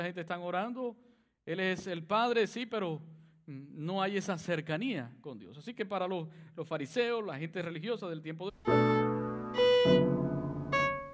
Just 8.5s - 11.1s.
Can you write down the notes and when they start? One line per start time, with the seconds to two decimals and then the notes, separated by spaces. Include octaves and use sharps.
8.67 B2 A3 D4 A4
9.55 B4
9.85 F#1 F#2 D3 F3 B3
10.73 C#5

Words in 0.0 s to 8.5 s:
gente está orando. Él es el Padre, sí, pero no hay esa cercanía con Dios. Así que para los, fariseos, la gente religiosa del tiempo